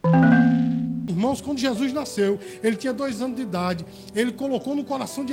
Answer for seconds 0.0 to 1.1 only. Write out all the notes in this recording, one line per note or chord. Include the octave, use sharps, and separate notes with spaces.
E3
C4
A#3
B3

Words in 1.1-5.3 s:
Irmãos, quando Jesus nasceu, ele tinha dois anos de idade, ele colocou no coração de